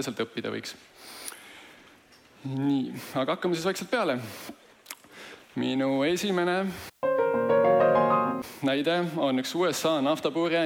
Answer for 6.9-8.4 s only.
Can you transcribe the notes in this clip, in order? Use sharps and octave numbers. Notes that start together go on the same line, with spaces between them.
C#4 C5
A#4
A#2 C5
A#4 C#5
F#3 C#5 F5
C5 D#5
A#3 G#5 C6
C6 D#6
C4